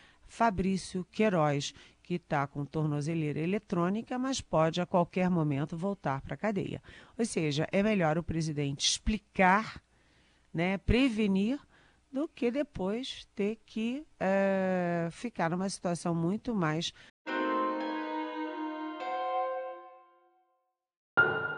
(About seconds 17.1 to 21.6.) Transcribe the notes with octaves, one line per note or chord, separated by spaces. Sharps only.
A3 A#3 C4 D#4 F#4 C5
B4 G#5
F4
C5 F#5
F6